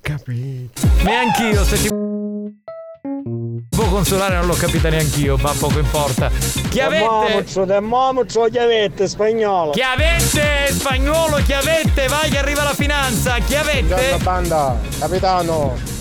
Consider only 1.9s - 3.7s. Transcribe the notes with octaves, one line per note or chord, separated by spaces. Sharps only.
G#3
E5
C#4
A#2